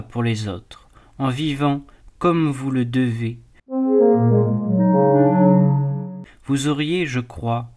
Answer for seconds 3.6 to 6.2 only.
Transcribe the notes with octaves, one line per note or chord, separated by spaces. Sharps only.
C4
G#4
A#3
A#2
G#3
G#3
F#3
D#4
C#3
D4
F#3
C#3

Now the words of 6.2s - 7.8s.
vous auriez, je crois,